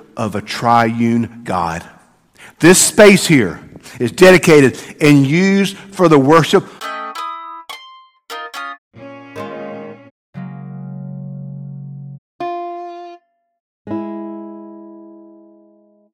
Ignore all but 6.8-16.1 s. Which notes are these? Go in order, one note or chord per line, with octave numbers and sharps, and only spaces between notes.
A3 C#4 D#5 G5
E4 D#6
C6 C#6
D#4 F4 A#4
C#4 F4 D#6
A#2 C#4
D#3 G#3 F4
C#3 F#3 G#3 A#3
F4
G#3 E4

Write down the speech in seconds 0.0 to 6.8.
of a triune God. This space here is dedicated and used for the worship